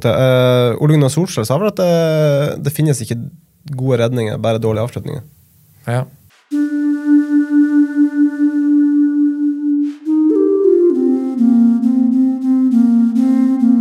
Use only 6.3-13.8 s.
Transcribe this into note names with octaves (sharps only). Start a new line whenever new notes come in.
D4
D#4
A4
G4
F4
D4
C4
A#3
C4
C4
C4
A#3
C4
A#3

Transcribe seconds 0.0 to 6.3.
Uh, Ole Gunnar Solskjær sa vel at det, det finnes ikke gode redninger, bare dårlige avslutninger. Ja.